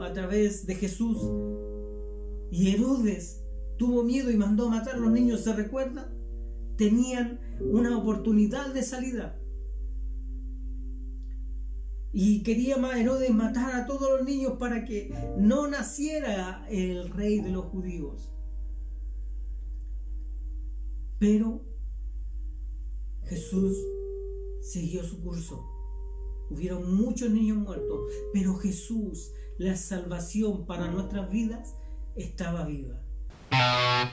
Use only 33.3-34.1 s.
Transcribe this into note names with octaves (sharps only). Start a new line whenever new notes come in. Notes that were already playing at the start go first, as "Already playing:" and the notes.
C3
B2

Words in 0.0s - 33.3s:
a través de Jesús. Y Herodes tuvo miedo y mandó a matar a los niños, ¿se recuerda? Tenían una oportunidad de salida. Y quería Herodes matar a todos los niños para que no naciera el rey de los judíos. Pero Jesús siguió su curso. Hubieron muchos niños muertos, pero Jesús, la salvación para nuestras vidas, estaba viva.